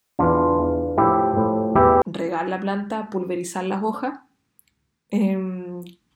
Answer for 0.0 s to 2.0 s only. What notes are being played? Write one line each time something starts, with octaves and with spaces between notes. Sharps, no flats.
E2 E3 D4 F4
E2 E3
A2 F3 E4 G4
A2 F3
E2 E3 E4 G4